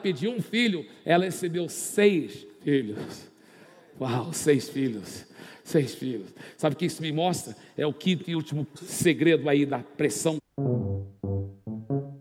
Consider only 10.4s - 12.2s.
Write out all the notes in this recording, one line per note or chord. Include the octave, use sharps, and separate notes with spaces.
C#3
B2
A2
G2
G2
A2
C#3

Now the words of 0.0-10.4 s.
pediu um filho, ela recebeu seis filhos. Uau, seis filhos. Seis filhos. Sabe o que isso me mostra? É o quinto e último segredo aí da pressão